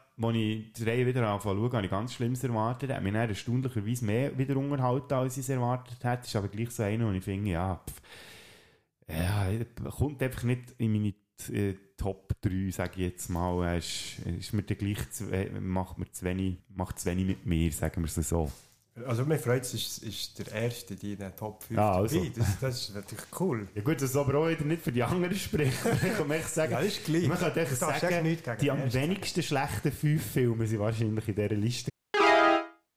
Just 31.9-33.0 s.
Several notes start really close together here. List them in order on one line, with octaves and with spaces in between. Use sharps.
G#4 G4 E4 F5 D#5